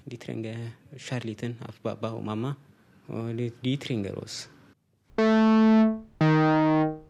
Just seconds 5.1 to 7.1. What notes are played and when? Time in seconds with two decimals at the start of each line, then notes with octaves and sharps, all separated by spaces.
5.18 A3
6.21 D#3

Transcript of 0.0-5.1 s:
De trenger kjærligheten av pappa og mamma. Og de, de trenger oss.